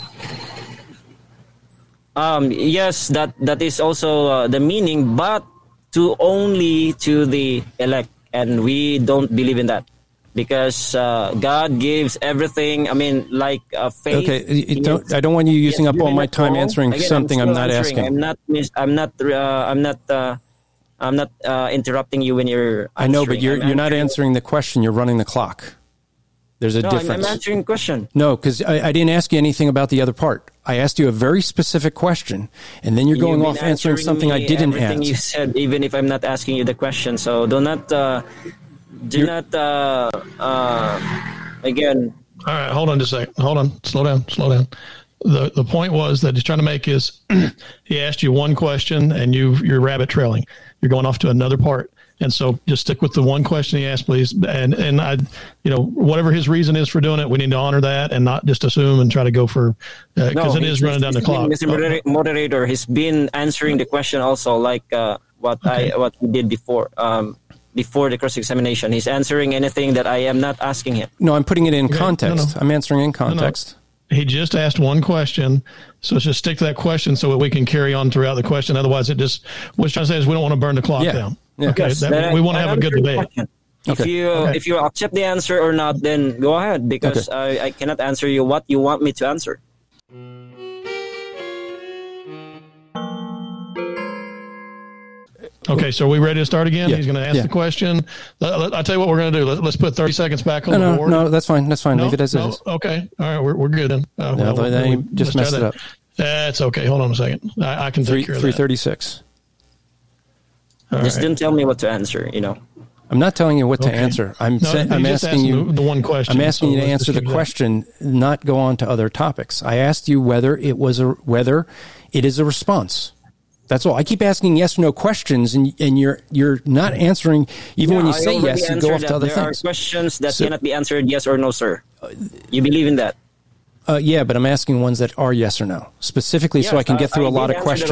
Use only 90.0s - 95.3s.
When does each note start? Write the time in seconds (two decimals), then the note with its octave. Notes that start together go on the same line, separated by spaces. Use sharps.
90.10 B2
90.56 F#4
90.85 G4 A#4
91.34 F4 C#5
91.78 F#4
92.29 D#3
92.95 F3 F#3 A#3 E6 G7
93.76 F4 A4 B4 C5
93.96 G#3 B4 C6 G#6 C7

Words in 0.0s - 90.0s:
Um, yes, that that is also uh, the meaning, but to only to the elect and we don't believe in that because uh, God gives everything. I mean, like uh, faith. Okay, don't, I don't want you using up all my time all. answering Again, something I'm, I'm not answering. asking. I'm not. I'm not. Uh, I'm not. Uh, I'm not uh, interrupting you when you're. I know, but you're I'm you're not answering the question. You're running the clock. There's a no, difference. I'm answering question. No, because I, I, didn't ask you anything about the other part. I asked you a very specific question, and then you're going off answering something I didn't everything ask. you said, even if I'm not asking you the question. So do not, uh, do you're, not, uh, uh, again. All right, hold on just a second. Hold on, slow down, slow down. The the point was that he's trying to make is he asked you one question and you you're rabbit trailing. You're going off to another part. And so just stick with the one question he asked, please. And, and I, you know, whatever his reason is for doing it, we need to honor that and not just assume and try to go for, because uh, no, it is running down the clock. Mr. Moderator, he's been answering the question also like uh, what okay. I, what we did before. Um, before the cross examination, he's answering anything that I am not asking him. No, I'm putting it in okay. context. No, no. I'm answering in context. No, he just asked one question, so let's just stick to that question so that we can carry on throughout the question. Otherwise, it just what he's trying to say is we don't want to burn the clock yeah. down. Yeah. Okay, yes, that, we want to have a good debate. If okay. you okay. if you accept the answer or not, then go ahead because okay. I, I cannot answer you what you want me to answer.